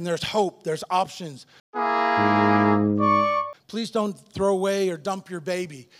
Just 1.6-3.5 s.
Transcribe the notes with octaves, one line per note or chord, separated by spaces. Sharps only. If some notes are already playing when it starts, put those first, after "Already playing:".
A#3 E4 G#4
G#2
D5 C#6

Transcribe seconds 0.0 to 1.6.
There's hope, there's options.